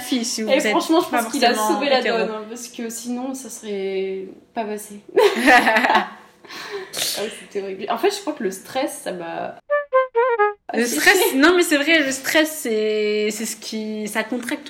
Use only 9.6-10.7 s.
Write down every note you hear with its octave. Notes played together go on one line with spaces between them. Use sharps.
D5
C5
A#4
C5
A#4
G#4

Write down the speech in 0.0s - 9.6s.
fille, si vous Et êtes franchement, je pas pense qu'il a sauvé la donne. hein, parce que sinon, ça serait pas passé. Ah c'était horrible. En fait, je crois que le stress, ça m'a.